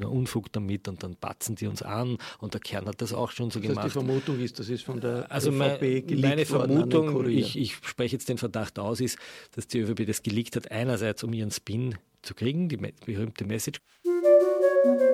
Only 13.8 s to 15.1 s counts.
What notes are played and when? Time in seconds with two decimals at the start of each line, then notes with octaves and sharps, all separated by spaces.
14.05 F4
14.24 D5
14.40 F#4
14.61 C#5
14.84 B3
14.99 C5